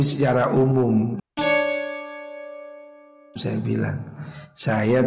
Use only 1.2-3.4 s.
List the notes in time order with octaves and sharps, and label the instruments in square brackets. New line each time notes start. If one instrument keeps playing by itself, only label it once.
[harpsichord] D4 C#5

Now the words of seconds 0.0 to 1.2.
secara umum